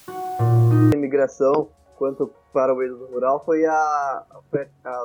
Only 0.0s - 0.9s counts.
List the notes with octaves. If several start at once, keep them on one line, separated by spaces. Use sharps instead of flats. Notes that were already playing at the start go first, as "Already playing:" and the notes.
F#4
A#2
D#4